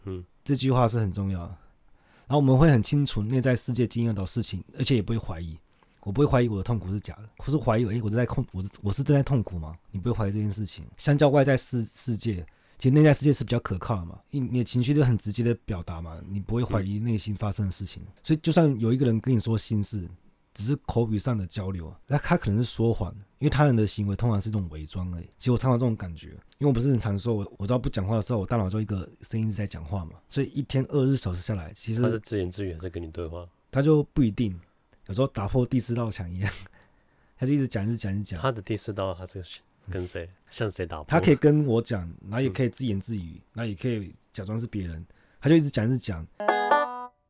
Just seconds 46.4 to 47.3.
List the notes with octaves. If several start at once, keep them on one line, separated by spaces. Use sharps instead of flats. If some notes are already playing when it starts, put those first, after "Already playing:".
Already playing: G#3
B3 G#4
D4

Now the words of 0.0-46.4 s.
嗯，这句话是很重要。然后我们会很清楚内在世界经验到事情，而且也不会怀疑。我不会怀疑我的痛苦是假的，或是怀疑诶，我是在痛，我是我是正在痛苦吗？你不会怀疑这件事情。相较外在世世界。其实内在世界是比较可靠的嘛，你你的情绪都很直接的表达嘛，你不会怀疑内心发生的事情，所以就算有一个人跟你说心事，只是口语上的交流，那他可能是说谎，因为他人的行为通常是一种伪装而已。其实我常常这种感觉，因为我不是很常说，我我知道不讲话的时候，我大脑就一个声音在讲话嘛，所以一天二十四小时下来，其实他是自言自语还是跟你对话？他就不一定，有时候打破第四道墙一样，他就一直讲，一直讲，一直讲。他的第四道，他是。跟谁？向谁打？他可以跟我讲，然后也可以自言自语，然后也可以假装是别人。他就一直讲，一直讲。